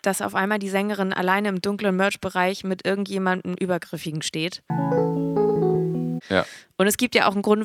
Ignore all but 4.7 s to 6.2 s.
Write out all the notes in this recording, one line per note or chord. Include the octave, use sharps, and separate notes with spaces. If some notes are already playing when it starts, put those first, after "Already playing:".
Already playing: C#3 E3 A3 F#5 G#5 A5 B5
C#4
B4
E3 A4
C#4
A3 G#4
G#4
E3
F#4
E3
B3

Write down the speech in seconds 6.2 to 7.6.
ja, Und es gibt ja auch einen Grund,